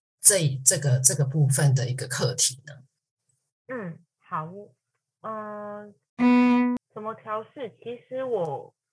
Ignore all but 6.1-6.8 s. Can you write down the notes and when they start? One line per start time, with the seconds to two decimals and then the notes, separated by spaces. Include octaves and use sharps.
6.20 B3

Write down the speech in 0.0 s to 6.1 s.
这这个这个部分的一个课题呢？嗯，好，嗯、